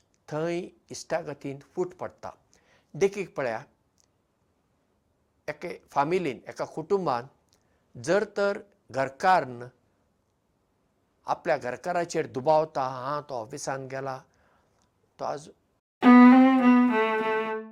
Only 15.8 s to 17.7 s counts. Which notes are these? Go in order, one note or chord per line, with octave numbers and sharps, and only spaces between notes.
B3
C4
B3
A3
A3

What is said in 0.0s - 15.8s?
थंय इश्टागतीन फूट पडटा देखीक पळया एके फामिलीन एका कुटुंबान जर तर घरकान्न आपल्या घरकाराचेर दुबावता हां तो ऑफिसान गेला तो आज